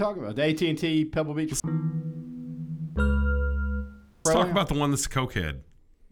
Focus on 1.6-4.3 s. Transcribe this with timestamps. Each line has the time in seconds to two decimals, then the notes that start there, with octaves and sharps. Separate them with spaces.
1.64 D#3 E3 B3
2.96 C#2 G#3 B4 F6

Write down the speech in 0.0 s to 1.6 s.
talk about? The AT and T Pebble Beach. Let's